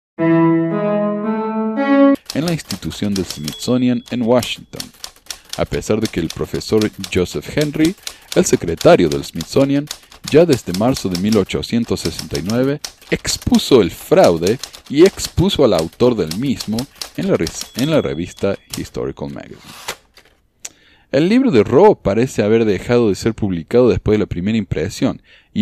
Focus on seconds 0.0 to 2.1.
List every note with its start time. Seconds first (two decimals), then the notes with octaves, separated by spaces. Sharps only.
0.17 E3
0.71 G#3
1.24 A3
1.78 C#4